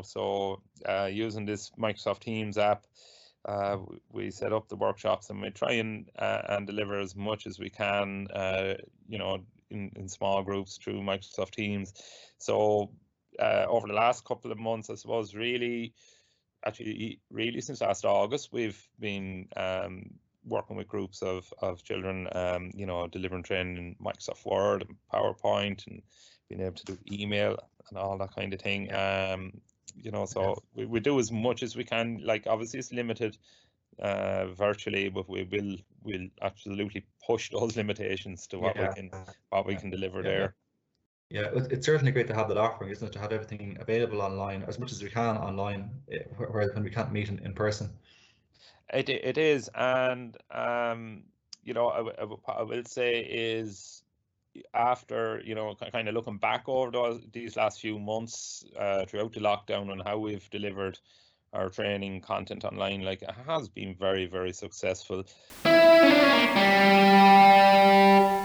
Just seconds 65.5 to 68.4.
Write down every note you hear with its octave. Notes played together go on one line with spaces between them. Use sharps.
E4
C#4
D4
C#4
A#3
G3